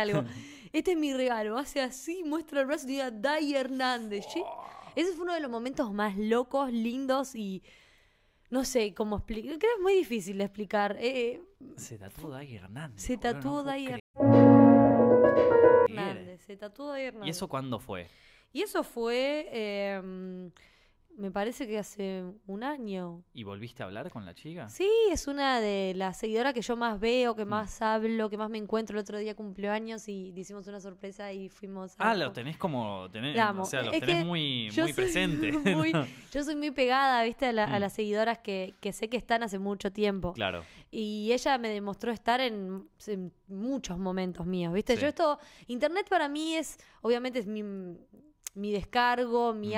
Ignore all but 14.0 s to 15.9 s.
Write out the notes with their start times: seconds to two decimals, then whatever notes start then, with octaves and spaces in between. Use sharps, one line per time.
14.20 A#2 A#3 C#4 C#5
14.34 B4
14.46 B4
14.59 C#5
14.73 B4
14.85 C#5
14.99 B4
15.11 B4
15.24 C#5
15.37 B4
15.50 A#4
15.64 B4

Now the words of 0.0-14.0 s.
Algo. Este es mi regalo, hace así, muestra el brazo y diga Dai Hernández. ¿sí? Ese fue uno de los momentos más locos, lindos y no sé cómo explicar. Creo que es muy difícil de explicar. Eh, eh, Se tatuó Dai Hernández. se no tatuó Dai creer.